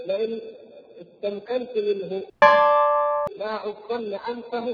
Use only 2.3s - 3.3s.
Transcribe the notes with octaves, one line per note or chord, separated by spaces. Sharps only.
D5 A5 C6 D6 G#6